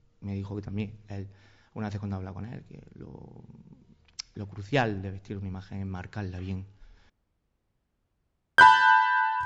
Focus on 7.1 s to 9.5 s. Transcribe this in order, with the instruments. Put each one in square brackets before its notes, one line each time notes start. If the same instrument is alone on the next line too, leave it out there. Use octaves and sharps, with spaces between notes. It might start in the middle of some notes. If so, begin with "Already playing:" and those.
[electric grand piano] A5 B5 F#6 G6